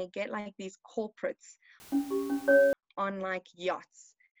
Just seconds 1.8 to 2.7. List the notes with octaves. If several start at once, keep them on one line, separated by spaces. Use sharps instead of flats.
C#4
G4
C#4
C#4 C#5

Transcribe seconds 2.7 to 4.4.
on like yachts